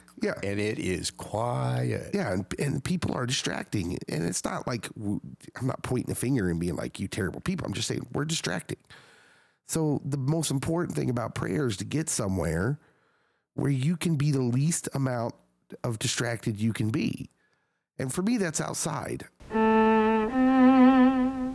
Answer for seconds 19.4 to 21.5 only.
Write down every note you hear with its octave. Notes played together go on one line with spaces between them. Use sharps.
A3
C4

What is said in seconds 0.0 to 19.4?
Yeah, and it is quiet. Yeah, and, and people are distracting, and it's not like I'm not pointing a finger and being like you terrible people. I'm just saying we're distracting. So the most important thing about prayer is to get somewhere where you can be the least amount of distracted you can be. And for me, that's outside.